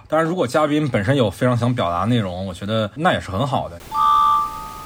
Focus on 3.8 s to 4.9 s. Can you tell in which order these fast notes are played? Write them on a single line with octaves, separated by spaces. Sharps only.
A5 D6 D#6